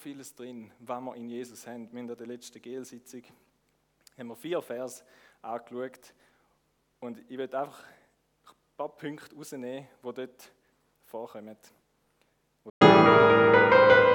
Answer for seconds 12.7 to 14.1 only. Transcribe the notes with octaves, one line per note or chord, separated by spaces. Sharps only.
A2 E3 G3 G#4
A#4
A#4
B4
C5
B4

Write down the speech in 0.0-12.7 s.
vieles drin, was wir in Jesus haben. Wir haben in der letzten GL-Sitzung haben wir vier Vers angeschaut und ich werde einfach ein paar Punkte rausnehmen, die dort vorkommen, wo